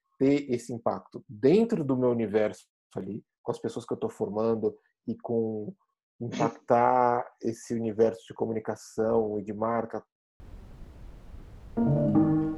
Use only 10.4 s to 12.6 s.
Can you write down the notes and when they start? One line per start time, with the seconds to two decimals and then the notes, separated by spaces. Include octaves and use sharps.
11.77 A#3
11.86 D3
11.96 D4
12.05 G#2
12.15 D#3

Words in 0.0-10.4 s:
ter esse impacto dentro do meu universo ali, com as pessoas que eu estou formando e com impactar esse universo de comunicação e de marca,